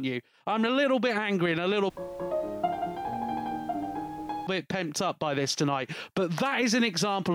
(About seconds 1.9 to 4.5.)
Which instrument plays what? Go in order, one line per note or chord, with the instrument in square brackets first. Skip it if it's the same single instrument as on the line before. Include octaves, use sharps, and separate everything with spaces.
[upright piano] F3 C#5
F3 C#5
D#5
G#2
F3 F5
G5
F3 F5
G5
A#2 G#5
G5
G#5
D#3 G5
G#5
G5
D#3
G2 F5
G5
D#3 G#5
D#3
G#5